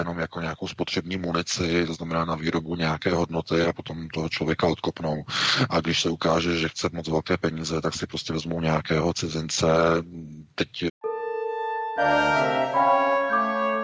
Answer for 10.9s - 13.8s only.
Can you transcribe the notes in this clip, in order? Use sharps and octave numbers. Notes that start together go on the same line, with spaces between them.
A4 A#4 A5
D2 D4 A#4 D#5 F5 G6
C3 E5
C#4 C#5 F5 G5 B5
A3 C#5 D6 G6